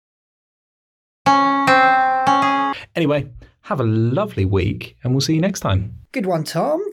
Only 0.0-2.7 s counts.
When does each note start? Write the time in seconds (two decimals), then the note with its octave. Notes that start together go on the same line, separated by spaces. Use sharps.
1.26 C#4
1.67 C4
2.27 C#4
2.42 G#4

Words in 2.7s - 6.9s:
Anyway, have a lovely week, and we'll see you next time. Good one, Tom.